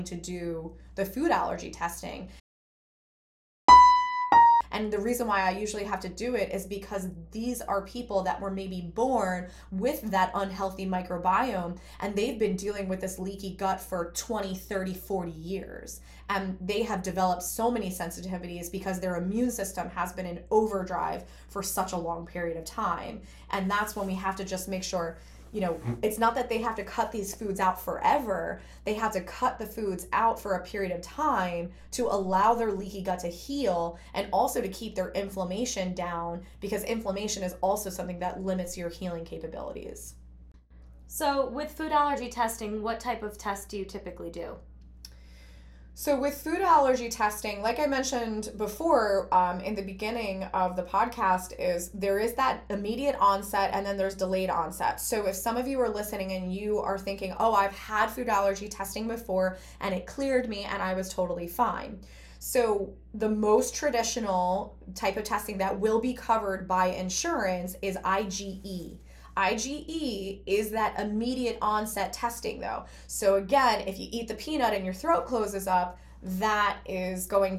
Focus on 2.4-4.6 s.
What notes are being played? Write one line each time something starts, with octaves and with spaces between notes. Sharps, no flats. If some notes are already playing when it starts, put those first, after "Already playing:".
B5
A#5